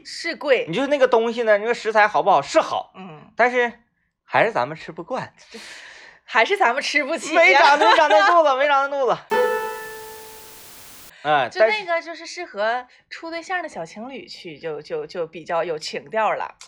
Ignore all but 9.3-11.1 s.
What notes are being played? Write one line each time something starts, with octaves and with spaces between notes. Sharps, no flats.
A4 B4